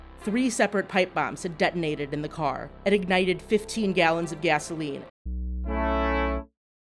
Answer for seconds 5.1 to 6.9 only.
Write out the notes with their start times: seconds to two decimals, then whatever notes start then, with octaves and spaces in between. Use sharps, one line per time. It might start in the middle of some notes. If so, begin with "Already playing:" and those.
5.26 B1
5.67 A3 C#4 E4